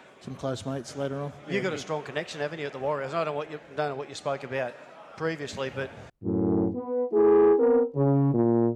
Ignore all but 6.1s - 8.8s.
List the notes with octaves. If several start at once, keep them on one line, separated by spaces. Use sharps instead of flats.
F#2 A2
B3
A3 E4 G#4
B3 C4 A#4
C#3
A#2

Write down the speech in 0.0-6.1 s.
some close mates later on. You've got a strong connection, haven't you, at the Warriors? I don't know what you don't know what you spoke about previously, but